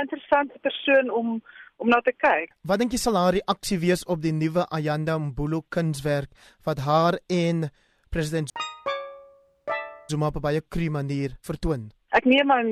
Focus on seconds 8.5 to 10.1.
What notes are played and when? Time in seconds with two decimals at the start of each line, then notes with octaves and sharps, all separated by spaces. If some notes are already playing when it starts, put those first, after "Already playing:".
8.56 A#5 D#6
8.86 C#5 C#6 D6
9.68 D5 E5 A5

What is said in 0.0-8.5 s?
interessante persoon om om na te kyk. Wat dink jy sal haar reaksie wees op die nuwe Ayanda Mbulu kunswerk wat haar en president